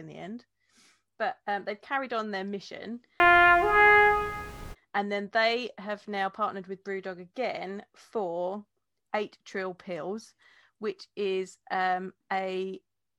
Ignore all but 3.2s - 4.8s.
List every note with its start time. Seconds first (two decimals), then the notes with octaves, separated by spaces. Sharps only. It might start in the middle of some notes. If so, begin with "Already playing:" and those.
Already playing: F4
3.63 G#4